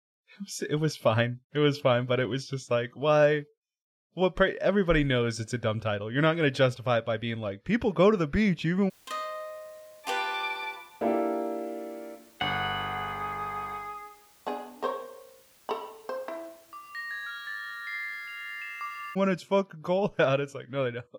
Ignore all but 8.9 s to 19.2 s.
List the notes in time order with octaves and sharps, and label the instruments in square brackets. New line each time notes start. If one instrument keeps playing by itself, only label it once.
[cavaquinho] C5 D#5
[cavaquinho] F4 G4 B4 [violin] A5 D6
[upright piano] A#3 D4 E4 F4 G4 A4
[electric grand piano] G1 [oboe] G#4 [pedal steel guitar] F#5
[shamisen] B3 D4 G#4
A#4 C5 C#5
A4 B5
C5
E4
[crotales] D6
A#6
G#6
F6
A6
C7
F7
E7
D6